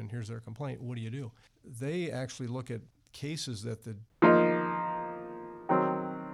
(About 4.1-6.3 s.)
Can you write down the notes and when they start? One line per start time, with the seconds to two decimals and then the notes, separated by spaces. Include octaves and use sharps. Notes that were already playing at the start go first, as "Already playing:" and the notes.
4.22 F3 A#3 D#4
5.69 D#3 F#3 C4